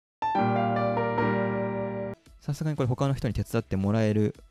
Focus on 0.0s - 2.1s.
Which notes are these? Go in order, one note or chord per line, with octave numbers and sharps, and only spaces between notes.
A5
A#2 G3 G5
F5
D5
A#4
A#2 G3 A#4